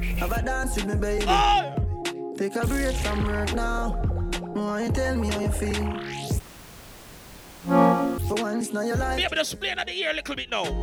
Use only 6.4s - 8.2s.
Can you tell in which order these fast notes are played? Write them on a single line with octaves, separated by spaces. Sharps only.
F3 C#4 A#3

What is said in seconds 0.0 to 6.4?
Have a dance with me, baby. Oh! Take a break from work now. No, you tell me how you feel.